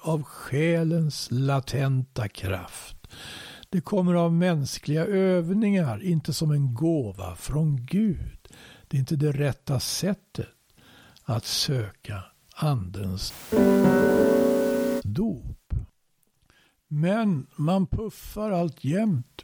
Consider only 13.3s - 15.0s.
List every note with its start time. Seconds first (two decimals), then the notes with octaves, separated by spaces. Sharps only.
13.52 A3
13.56 G3 B3
13.84 F#3
13.92 G3
14.01 A3
14.09 B3
14.17 A3 C#4